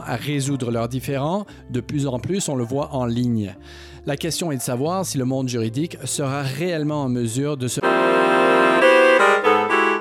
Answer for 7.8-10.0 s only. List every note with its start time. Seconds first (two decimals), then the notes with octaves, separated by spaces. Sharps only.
7.83 D#3 F3 G3 A#3 C4 E4
8.82 B3 E4 F#4 G4 C5
9.19 G3 G#3 A#4
9.44 G#2 B3 A4
9.70 G#3 E4 F#4 G4 A4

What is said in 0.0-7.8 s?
à résoudre leurs différends. De plus en plus, on le voit en ligne. La question est de savoir si le monde juridique sera réellement en mesure de se